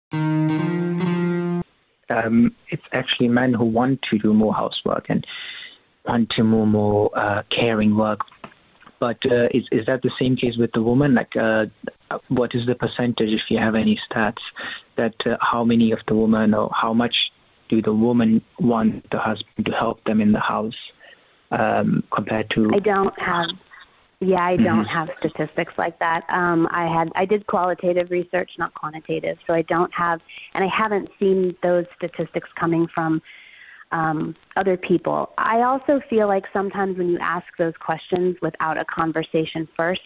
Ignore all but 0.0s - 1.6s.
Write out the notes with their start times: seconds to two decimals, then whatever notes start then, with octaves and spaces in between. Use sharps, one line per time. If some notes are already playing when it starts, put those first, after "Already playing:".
0.13 D#3
0.50 D#3
0.59 F3
1.00 F#3
1.06 F3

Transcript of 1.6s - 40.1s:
um, it's actually men who want to do more housework and want to more more uh, caring work but uh, is is that the same case with the woman? Like, uh, what is the percentage, if you have any stats, that uh, how many of the women or how much do the woman want the husband to help them in the house um, compared to? I don't have. Yeah, I don't mm-hmm. have statistics like that. Um, I had I did qualitative research, not quantitative, so I don't have, and I haven't seen those statistics coming from um, other people. I also feel like sometimes when you ask those questions without a conversation first,